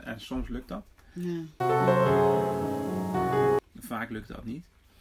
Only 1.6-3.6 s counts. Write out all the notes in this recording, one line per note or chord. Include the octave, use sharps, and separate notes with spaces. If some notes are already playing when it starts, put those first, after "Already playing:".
Already playing: C3 F#4
A4
F#3 C#4
C5
F#2 G#4
E3 A3 C#4
G#2
F#3 C#4
C2 F#4
G#4
C3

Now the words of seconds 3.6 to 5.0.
Vaak lukt dat niet.